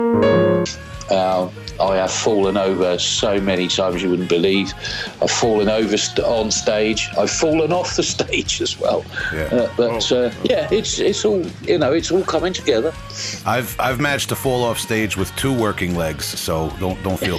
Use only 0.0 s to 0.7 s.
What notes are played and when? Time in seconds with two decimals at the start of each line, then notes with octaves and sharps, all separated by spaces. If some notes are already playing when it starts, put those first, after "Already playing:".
Already playing: A#3
0.13 G#2
0.22 C#5
0.33 F3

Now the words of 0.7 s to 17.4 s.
Uh, I have fallen over so many times you wouldn't believe. I've fallen over st- on stage. I've fallen off the stage as well. Yeah. Uh, but uh, yeah, it's it's all you know. It's all coming together. I've I've managed to fall off stage with two working legs, so don't don't feel